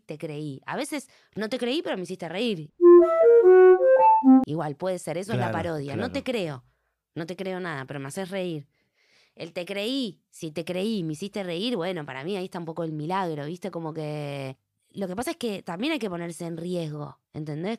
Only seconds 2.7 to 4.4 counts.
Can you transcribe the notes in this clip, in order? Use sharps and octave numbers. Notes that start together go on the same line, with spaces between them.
F4
E5
A#4
F#4
C5
A5
C4